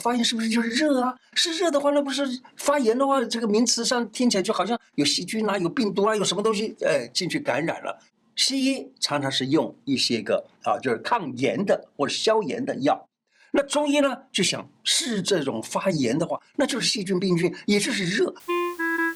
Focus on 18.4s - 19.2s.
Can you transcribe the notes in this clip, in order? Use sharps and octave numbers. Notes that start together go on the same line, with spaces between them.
F4
E4
E4